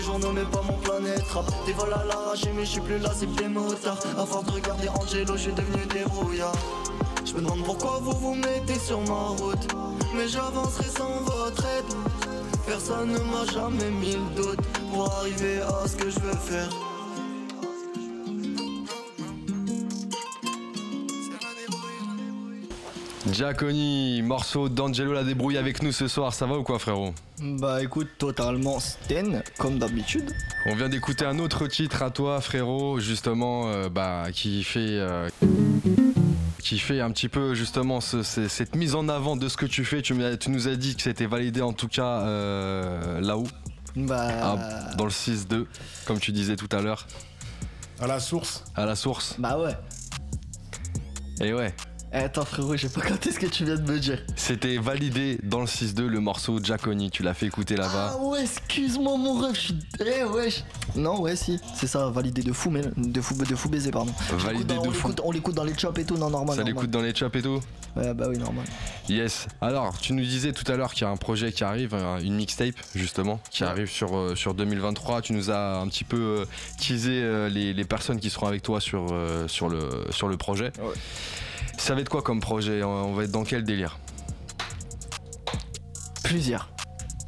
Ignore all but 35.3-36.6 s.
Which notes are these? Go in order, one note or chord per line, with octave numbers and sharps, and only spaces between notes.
D2 G2 F#3 G#3
A2 D3 G#3
G#2 F#3
A#3 C4
A2 D3 F3
E2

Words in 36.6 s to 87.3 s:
qui fait un petit peu justement ce- ce- cette mise en avant de ce que tu fais. Tu, nous as dit que c'était validé en tout cas euh, là-haut, Bah. Ah, dans le 6-2, comme tu disais tout à l'heure, À la source. à la source. Bah ouais. Et ouais, attends frérot, j'ai pas capté ce que tu viens de me dire. c'était validé dans le 6-2 le morceau Giaconi, tu l'as fait écouter là-bas. Ah ouais, excuse-moi mon ref, je suis. Eh wesh. Non, ouais, si, c'est ça, validé de fou, mais de fou, de fou baiser, pardon. Validé dans- de on fou. On l'écoute dans les chops et tout, non, normal. Ça l'écoute dans les chops et tout Ouais, bah oui, normal. Yes. Alors, tu nous disais tout à l'heure qu'il y a un projet qui arrive, un- une mixtape justement, qui arrive sur, euh, sur 2023. Tu nous as un petit peu euh, teasé euh, les, les personnes qui seront avec toi sur, euh, sur, le, sur le projet. Ouais. Ça va être quoi comme projet? On va être dans quel délire? Plusieurs.